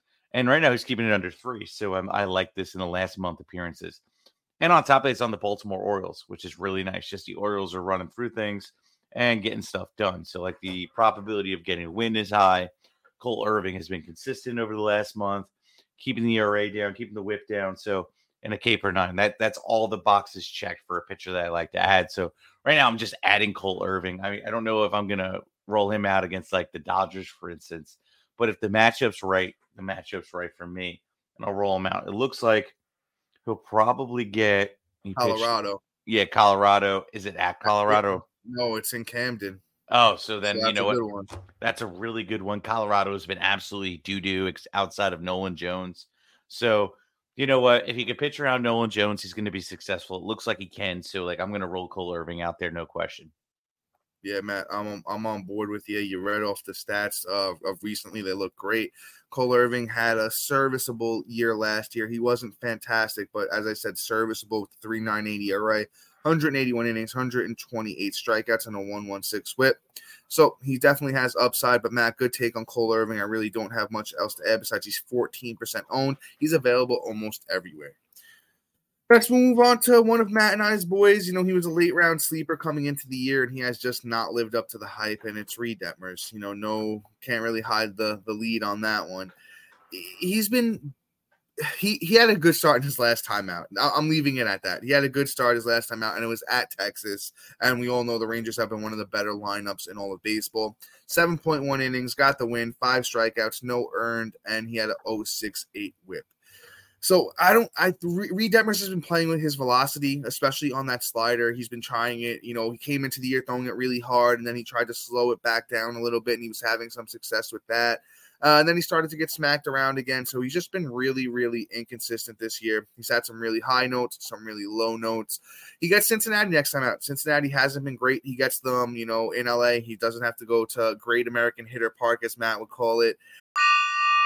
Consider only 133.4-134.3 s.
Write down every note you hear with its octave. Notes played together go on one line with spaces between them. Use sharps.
D6 F#6 A#6 D#7 F7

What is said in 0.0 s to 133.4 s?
And right now he's keeping it under three. So I like this in the last month appearances. And on top of it, it's on the Baltimore Orioles, which is really nice. Just the Orioles are running through things and getting stuff done. So, like the probability of getting a win is high. Cole Irvin has been consistent over the last month, keeping the ERA down, keeping the whip down. So, in a K per nine, that that's all the boxes checked for a pitcher that I like to add. So, right now I'm just adding Cole Irvin. I mean, I don't know if I'm gonna roll him out against like the Dodgers, for instance, but if the matchup's right, the matchup's right for me, and I'll roll him out. It looks like he'll probably get Colorado. Pitched, yeah, Colorado. Is it at Colorado? No, it's in Camden. Oh, so then so you know what? That's a really good one. Colorado has been absolutely doo doo outside of Nolan Jones. So you know what? If he can pitch around Nolan Jones, he's going to be successful. It looks like he can. So like, I'm going to roll Cole Irvin out there, no question. Yeah, Matt, I'm I'm on board with you. You read off the stats of, of recently; they look great. Cole Irvin had a serviceable year last year. He wasn't fantastic, but as I said, serviceable with 3.980 ERA, 181 innings, 128 strikeouts, and a 116 whip. So he definitely has upside. But Matt, good take on Cole Irvin. I really don't have much else to add besides he's 14% owned. He's available almost everywhere. Let's move on to one of Matt and I's boys. You know, he was a late round sleeper coming into the year, and he has just not lived up to the hype. And it's Reid Detmers. You know, no, can't really hide the the lead on that one. He's been he he had a good start in his last time out. I'm leaving it at that. He had a good start his last time out, and it was at Texas. And we all know the Rangers have been one of the better lineups in all of baseball. 7.1 innings, got the win, five strikeouts, no earned, and he had a 068 whip. So I don't. I Reid Detmers has been playing with his velocity, especially on that slider. He's been trying it. You know, he came into the year throwing it really hard, and then he tried to slow it back down a little bit, and he was having some success with that. Uh, and then he started to get smacked around again. So he's just been really, really inconsistent this year. He's had some really high notes, some really low notes. He gets Cincinnati next time out. Cincinnati hasn't been great. He gets them, you know, in LA. He doesn't have to go to Great American Hitter Park, as Matt would call it.